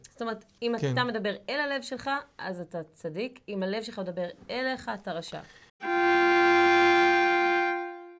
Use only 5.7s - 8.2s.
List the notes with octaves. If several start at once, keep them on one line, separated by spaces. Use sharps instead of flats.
F4 G5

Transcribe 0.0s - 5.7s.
זאת אומרת, אם כן. אתה מדבר אל הלב שלך, אז אתה צדיק, אם הלב שלך מדבר אליך, אתה רשע.